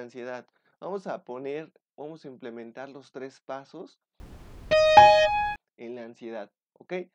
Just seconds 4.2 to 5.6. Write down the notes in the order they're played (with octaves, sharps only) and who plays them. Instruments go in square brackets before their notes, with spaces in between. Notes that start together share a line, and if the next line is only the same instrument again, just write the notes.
[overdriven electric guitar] D#5
[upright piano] G#5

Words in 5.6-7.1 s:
en la ansiedad, ¿ok?